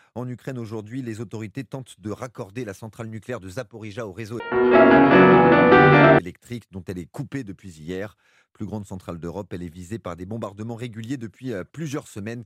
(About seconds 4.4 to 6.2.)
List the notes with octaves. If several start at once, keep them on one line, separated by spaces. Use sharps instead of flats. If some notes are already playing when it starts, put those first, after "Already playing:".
Already playing: A#4
B2
A#3 C#4 E4
C#3
F#3 B3 D4
E3
B3 D4
D3 G4
A#3 D4
E4